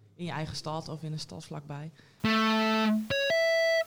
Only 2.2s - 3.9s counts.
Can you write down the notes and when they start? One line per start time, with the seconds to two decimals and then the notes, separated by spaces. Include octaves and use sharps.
2.25 A3
3.11 C#5
3.30 E5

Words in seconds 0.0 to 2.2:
in je eigen stad of in een stad vlakbij.